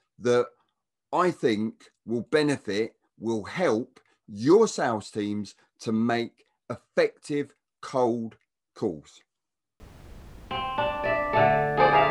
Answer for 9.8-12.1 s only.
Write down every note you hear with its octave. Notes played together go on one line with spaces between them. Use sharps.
C4
D4
D5 E5
D3 A3 A4
G#4 A4 C5 D5
G#4 A#4 E5 F5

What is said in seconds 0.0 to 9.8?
that I think will benefit, will help your sales teams to make effective cold calls.